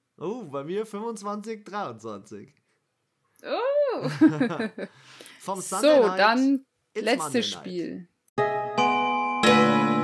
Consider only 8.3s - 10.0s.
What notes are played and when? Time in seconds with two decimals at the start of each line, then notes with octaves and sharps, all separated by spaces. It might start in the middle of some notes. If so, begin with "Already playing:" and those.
8.38 G#4 D#5 E5
8.78 B3 G#5 C6 D7
9.43 A#2 D3 A3 C#4 B4 E6 A#6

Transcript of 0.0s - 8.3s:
Oh, bei mir 25, 23. Oh! Vom Sunday so, Night dann letztes Spiel.